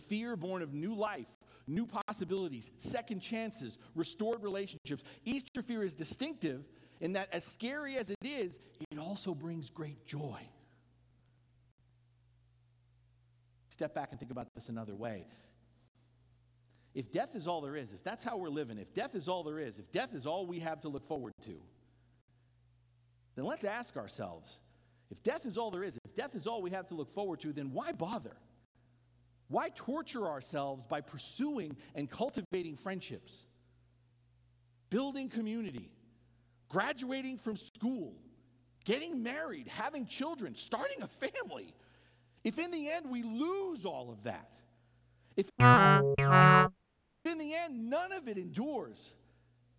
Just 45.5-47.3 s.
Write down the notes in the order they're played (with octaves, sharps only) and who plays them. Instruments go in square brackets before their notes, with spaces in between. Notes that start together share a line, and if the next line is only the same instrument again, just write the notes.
[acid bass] B2 [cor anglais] B3
[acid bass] E3 [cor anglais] G3
[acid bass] D3
C#3
C#3
[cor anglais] F#3
[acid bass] D3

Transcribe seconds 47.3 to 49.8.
in the end none of it endures,